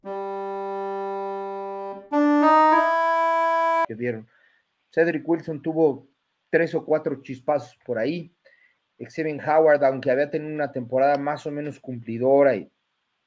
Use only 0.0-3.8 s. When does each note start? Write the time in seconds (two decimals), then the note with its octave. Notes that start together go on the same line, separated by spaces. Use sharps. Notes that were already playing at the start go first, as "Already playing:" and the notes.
0.05 G3
2.12 D4
2.42 D#4
2.71 E4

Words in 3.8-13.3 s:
que dieron. Cedric Wilson tuvo tres o cuatro chispazos por ahí. Xavier Howard, aunque había tenido una temporada más o menos cumplidora y,